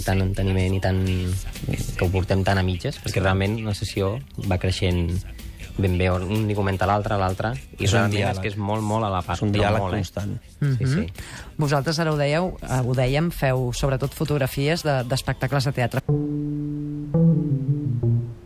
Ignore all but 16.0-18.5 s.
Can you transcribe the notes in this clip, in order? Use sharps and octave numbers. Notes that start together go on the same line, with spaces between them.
D3
E3
D3
C3
D3
A#2
A#2